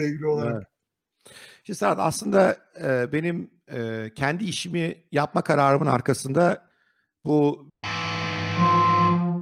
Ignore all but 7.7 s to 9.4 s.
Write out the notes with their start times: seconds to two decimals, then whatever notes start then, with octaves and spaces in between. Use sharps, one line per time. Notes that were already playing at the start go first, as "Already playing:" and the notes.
7.84 G#2 E3
8.57 F3 C6